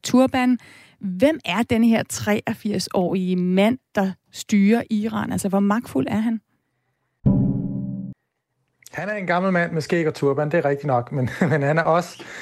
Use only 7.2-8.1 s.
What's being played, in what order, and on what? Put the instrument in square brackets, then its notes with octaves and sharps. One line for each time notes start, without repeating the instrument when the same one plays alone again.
[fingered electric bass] C3 F3 G3 C#4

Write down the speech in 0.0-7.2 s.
turban. Hvem er den her 83-årige mand, der styrer Iran? Altså, hvor magtfuld er han?